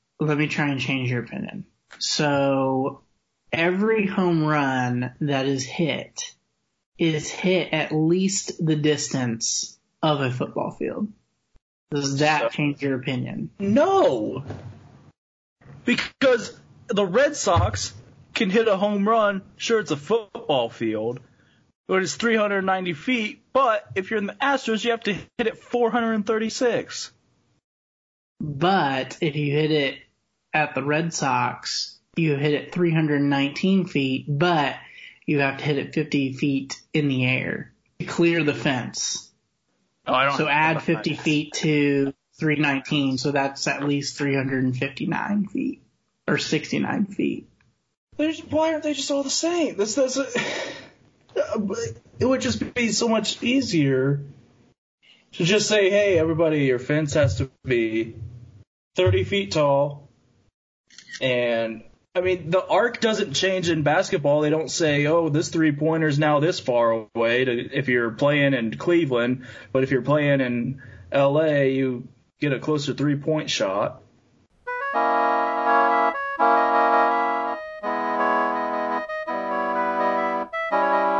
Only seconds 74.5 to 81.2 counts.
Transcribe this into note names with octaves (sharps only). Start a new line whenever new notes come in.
B4
C#5
A#3 C#4 E4 D#5
E5
D#5
C#5
E5
C#5
A#3 C#4 E4
D#5
D#5
D#5
E5
D#5
G#3 B3 E4 D#5
C#5
D#5
D#5
D#5
D#5
G3 B3 E4 D#5
C#5
B4
D#5
E5
E5
G3 C#4 E4 D#5
C#5
D#5